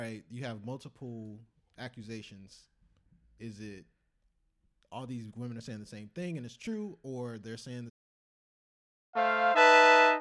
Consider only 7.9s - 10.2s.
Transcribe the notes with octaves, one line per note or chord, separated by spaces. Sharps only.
A3 C5 F5
D#4 B4 E5 A5